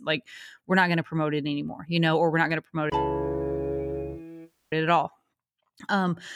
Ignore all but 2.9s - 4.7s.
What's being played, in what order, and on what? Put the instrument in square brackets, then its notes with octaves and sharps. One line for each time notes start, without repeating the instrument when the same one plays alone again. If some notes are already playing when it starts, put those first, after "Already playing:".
[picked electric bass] C#2 [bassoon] C#3 [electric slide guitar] E3 [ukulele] F4 A5 B5